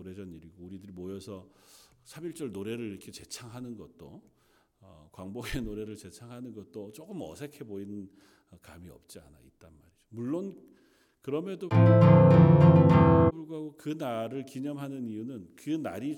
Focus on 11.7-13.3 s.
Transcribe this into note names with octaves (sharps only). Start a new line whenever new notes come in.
A2 F3 C4
E4
E2 D3 F3 F4
F2 E3
G2 E3 F4
A3
E2 B2 G3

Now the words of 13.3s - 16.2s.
불구하고 그 날을 기념하는 이유는 그 날이